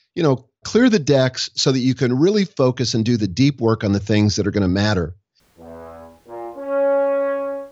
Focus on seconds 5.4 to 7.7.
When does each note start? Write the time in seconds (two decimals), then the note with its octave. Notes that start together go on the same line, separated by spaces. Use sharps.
5.58 E2
6.26 A#2
6.57 C#4